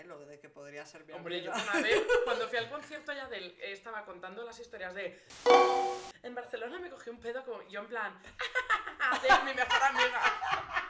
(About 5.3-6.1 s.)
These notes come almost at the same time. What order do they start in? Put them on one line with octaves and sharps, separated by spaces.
B4 F#4 G5